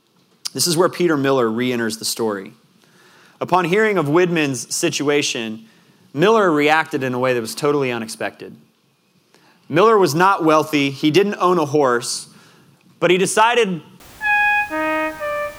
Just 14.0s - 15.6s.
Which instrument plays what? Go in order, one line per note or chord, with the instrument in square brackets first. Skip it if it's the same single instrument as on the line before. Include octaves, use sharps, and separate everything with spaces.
[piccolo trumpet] G#5
D#4
D5